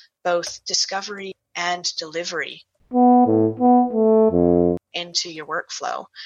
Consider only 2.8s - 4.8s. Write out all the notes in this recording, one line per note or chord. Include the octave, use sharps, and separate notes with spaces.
B3
A2
B3
A3
F2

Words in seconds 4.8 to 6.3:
into your workflow.